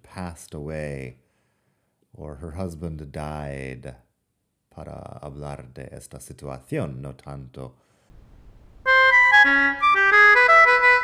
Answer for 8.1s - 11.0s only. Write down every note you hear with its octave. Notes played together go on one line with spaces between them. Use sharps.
C5
B5
G#5
C#4
D6
G4
G#4
B4
E5
B4
B4